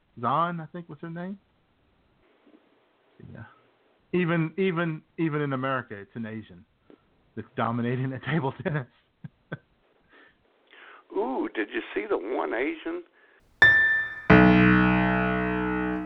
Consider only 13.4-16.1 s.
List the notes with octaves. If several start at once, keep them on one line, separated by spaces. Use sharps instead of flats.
A6
B1